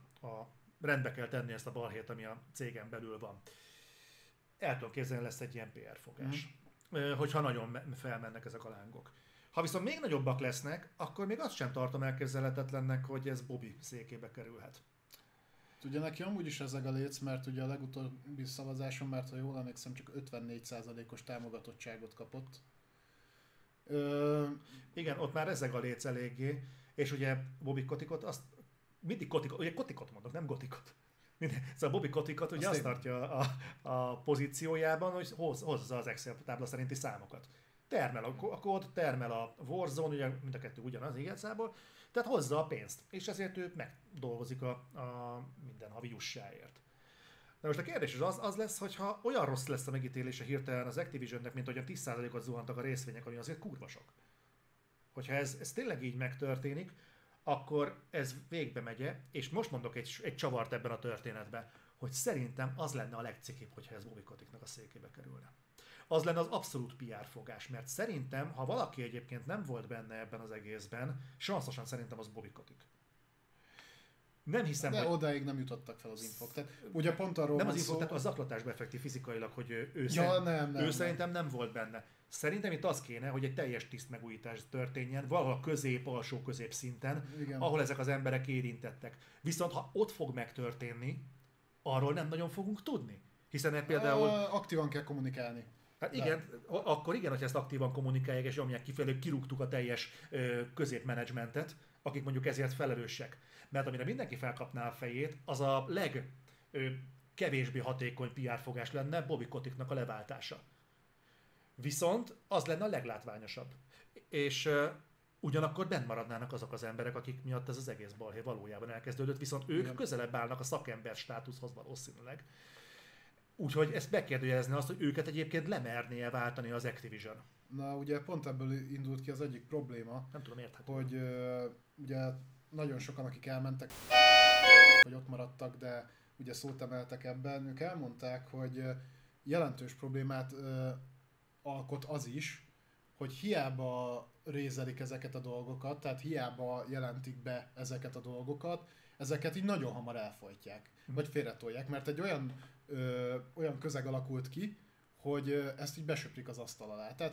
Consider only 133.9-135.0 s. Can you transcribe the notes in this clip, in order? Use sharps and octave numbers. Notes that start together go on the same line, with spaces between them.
D#5 F#5
C5 G#6 C#7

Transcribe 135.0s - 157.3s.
vagy ott maradtak, de ugye szót emeltek ebben, ők elmondták, hogy jelentős problémát uh, alkot az is, hogy hiába rézelik ezeket a dolgokat, tehát hiába jelentik be ezeket a dolgokat, ezeket így nagyon hamar elfolytják, vagy félretolják, mert egy olyan, ö, olyan közeg alakult ki, hogy ezt így besöprik az asztal alá. Tehát,